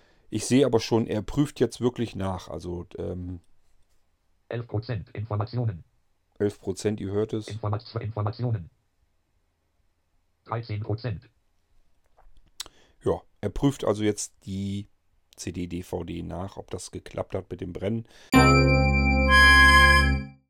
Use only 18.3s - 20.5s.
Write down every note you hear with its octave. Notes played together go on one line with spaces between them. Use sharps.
C#2 C4 D7
C6 G#6